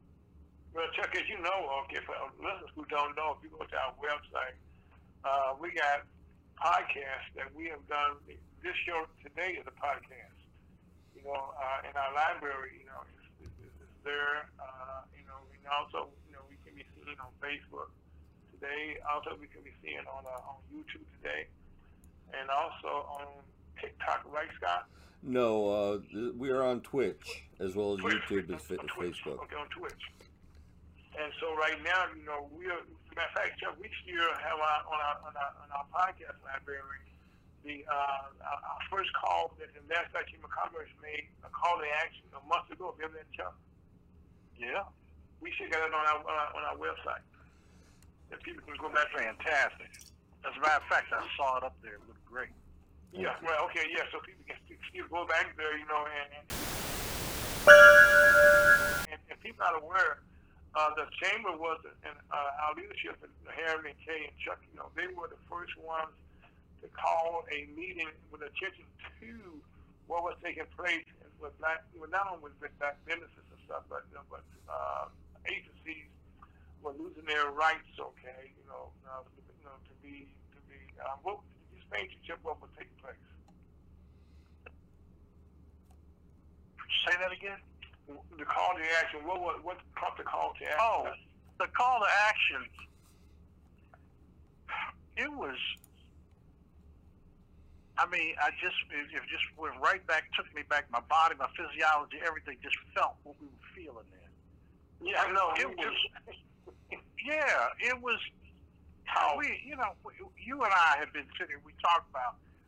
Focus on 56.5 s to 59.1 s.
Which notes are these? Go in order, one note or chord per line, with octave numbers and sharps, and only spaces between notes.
D5 F6 F#6 G#6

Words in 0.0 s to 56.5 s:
Well, Chuck, as you know, okay, for listeners who don't know, if you go to our website, uh, we got podcasts that we have done. This show today is a podcast. You know, uh, in our library, you know, it's, it's, it's there. Uh, you know, and also, you know, we can be seen on Facebook today. Also, we can be seen on uh, on YouTube today, and also on TikTok, right, Scott? No, uh, th- we are on Twitch as well as Twitch, YouTube and Facebook. Okay, on Twitch. And so right now, you know, we are, matter of fact, Chuck, we still have our, on our, on our, on our podcast library, the, uh, our, our first call that the last time Chamber of Commerce made, a call to action a month ago, remember that, Chuck? Yeah, We should get it on our, on our, on our website. That people can go back and fantastic. As a matter of fact, I saw it up there. It looked great. Yeah, well, okay, yeah, so people can still- go back there, you know, and, and,